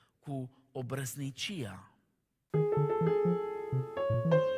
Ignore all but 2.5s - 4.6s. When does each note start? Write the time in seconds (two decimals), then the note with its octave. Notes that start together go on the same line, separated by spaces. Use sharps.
2.54 D#3 G#4
2.72 D3 A4
2.89 A4
3.01 E3
3.06 G#4
3.25 F3
3.72 C3
3.97 C#5
4.10 A2
4.14 A#2
4.25 E3
4.31 D#3 C5